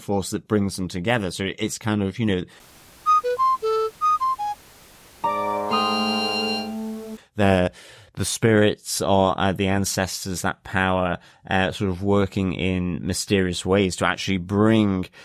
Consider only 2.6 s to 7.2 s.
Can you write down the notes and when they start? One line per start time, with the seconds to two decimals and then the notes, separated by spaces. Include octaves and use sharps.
3.06 D#6
3.24 B4
3.38 C6
3.62 A4
4.02 D#6
4.20 C6
4.39 G#5
5.24 G#2 D5 A#5 D6
5.70 A3 G5 C6 D#6 F6